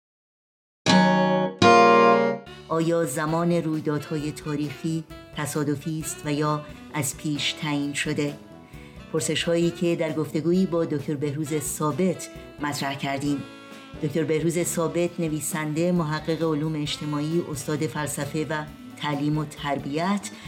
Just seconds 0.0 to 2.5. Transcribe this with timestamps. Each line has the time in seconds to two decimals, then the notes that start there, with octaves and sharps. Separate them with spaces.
0.86 D#2 F#3 C#4
1.62 C#3 G3 A#3 F4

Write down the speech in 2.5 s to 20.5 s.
آیا زمان رویدادهای تاریخی تصادفی است و یا از پیش تعیین شده؟ پرسش هایی که در گفتگویی با دکتر بهروز ثابت مطرح کردیم. دکتر بهروز ثابت نویسنده محقق علوم اجتماعی استاد فلسفه و تعلیم و تربیت